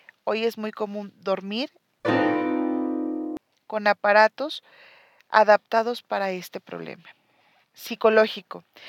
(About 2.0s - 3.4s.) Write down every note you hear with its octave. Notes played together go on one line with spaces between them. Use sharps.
C4 D#4 F4 A4 B4 D5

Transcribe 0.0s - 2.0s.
Hoy es muy común dormir